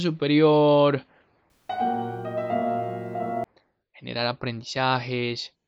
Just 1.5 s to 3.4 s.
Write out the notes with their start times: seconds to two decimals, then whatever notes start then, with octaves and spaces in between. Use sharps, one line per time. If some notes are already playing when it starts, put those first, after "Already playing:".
1.69 F#5
1.79 A#2 F#3 A#3 G5
2.25 D#5
2.37 E5
2.50 A#2 F#3 A#3 F5
3.15 F5
3.20 A#2 F#3 A#3 E5